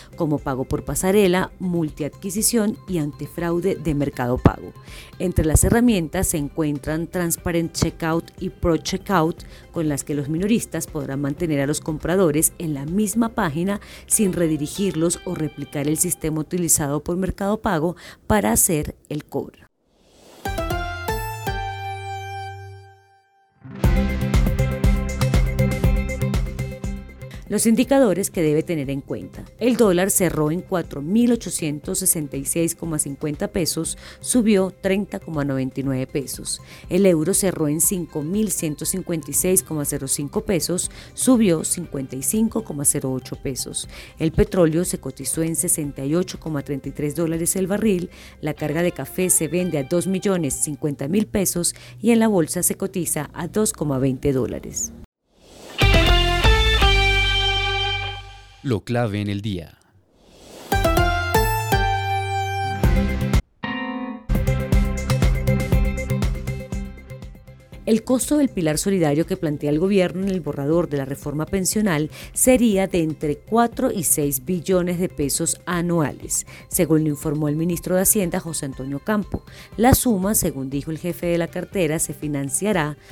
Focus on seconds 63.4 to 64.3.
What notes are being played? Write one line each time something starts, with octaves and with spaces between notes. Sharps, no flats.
A3 B3 C4 A#5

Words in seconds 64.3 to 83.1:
El costo del pilar solidario que plantea el gobierno en el borrador de la reforma pensional sería de entre 4 y 6 billones de pesos anuales, según lo informó el ministro de Hacienda José Antonio Campo. La suma, según dijo el jefe de la cartera, se financiará